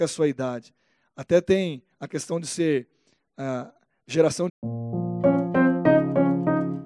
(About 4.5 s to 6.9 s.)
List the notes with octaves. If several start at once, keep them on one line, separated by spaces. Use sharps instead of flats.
A#2
F3
F3 C#4 C#5
F3 C4 C5
C#3 D#4 D#5
F3 C#4 C#5
C#3 D#4 D#5